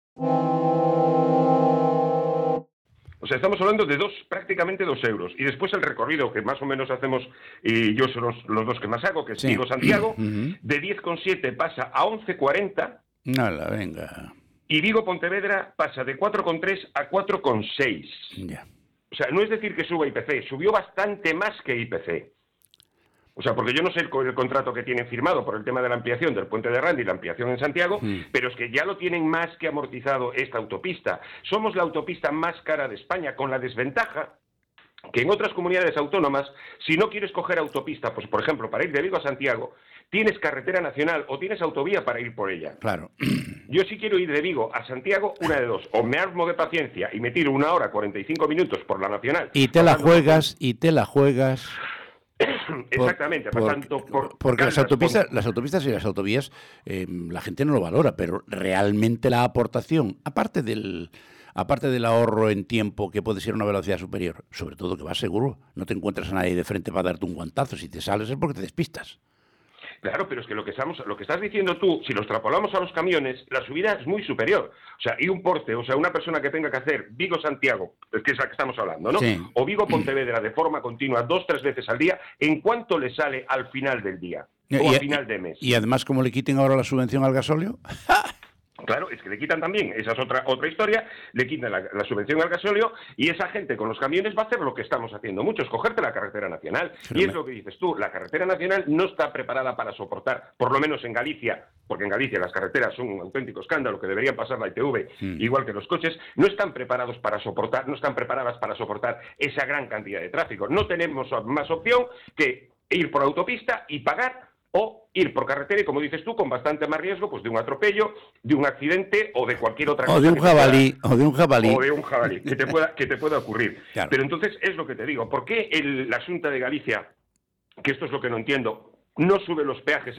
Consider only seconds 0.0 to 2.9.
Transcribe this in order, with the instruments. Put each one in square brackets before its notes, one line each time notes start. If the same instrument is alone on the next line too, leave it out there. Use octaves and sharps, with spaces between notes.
[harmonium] D#3 E3 C4